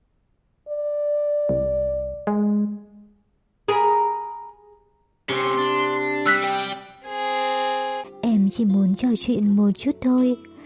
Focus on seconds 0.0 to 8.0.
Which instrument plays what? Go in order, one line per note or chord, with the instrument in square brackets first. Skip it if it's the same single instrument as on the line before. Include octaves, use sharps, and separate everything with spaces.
[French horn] D5
[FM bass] C2
G#3
[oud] G#4 [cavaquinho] A#4 A#5 B5
[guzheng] C3 [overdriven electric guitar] C4 C#4 [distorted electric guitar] C6
[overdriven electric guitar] D4
[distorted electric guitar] G3 [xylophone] E6 F#6 B6
[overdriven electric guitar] G5
[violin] C4 G#4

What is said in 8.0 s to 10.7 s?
em chỉ muốn trò chuyện một chút thôi.